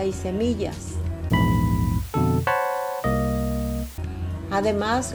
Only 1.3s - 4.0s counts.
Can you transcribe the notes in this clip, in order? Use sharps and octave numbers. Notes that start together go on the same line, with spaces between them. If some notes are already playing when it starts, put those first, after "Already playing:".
A#1 E2 G#2 B5
F2 B2 D3 A4
C5 C#5 F#5 A5 B5
C2 A#3 D#5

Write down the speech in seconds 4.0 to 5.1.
Además,